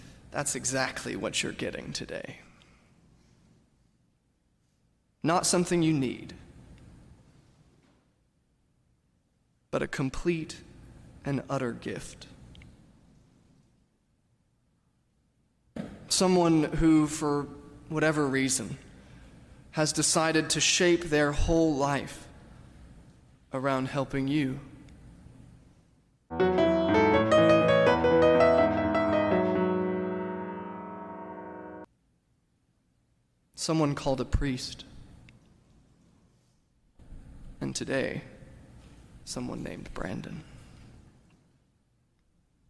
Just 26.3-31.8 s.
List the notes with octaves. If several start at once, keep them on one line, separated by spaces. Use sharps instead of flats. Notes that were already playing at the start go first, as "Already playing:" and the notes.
Already playing: E2
F#3 F#4
E4
F#3
G#2
A4
A2 C#5
D#5
E3
D#5
E3
C#5
E2 B4
B4
E3
D#5
E2
E5
G#2 E5
E5
G#2
E5
G#2
D#5
F#3 E5
F#3